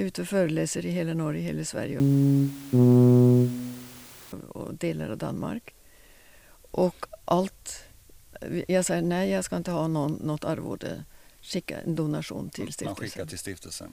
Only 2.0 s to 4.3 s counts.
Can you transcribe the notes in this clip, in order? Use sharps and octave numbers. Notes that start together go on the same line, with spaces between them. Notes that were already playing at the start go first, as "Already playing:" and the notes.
Already playing: C#3
B2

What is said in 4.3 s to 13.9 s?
och, och delar av Danmark. Och allt... Jag säger nej, jag ska inte ha någon, något arvode. Skicka en donation till Man stiftelsen. skickar till stiftelsen.